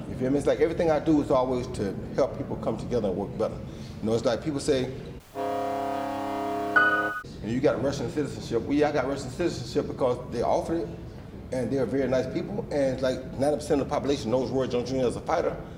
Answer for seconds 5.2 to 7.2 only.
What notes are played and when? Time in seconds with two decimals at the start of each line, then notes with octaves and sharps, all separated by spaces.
5.33 G#2 C#3
6.76 D#6 F#6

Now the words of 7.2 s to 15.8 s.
you, got Russian citizenship. Well, yeah, I got Russian citizenship because they offered it, and they're very nice people. And like 90% of the population knows Roy Jones Jr. as a fighter.